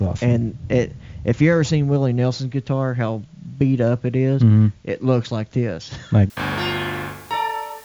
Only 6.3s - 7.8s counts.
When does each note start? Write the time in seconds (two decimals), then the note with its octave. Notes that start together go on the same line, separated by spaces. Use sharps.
6.37 G1 D2
6.57 A3 F4
7.31 A4 D5 A#5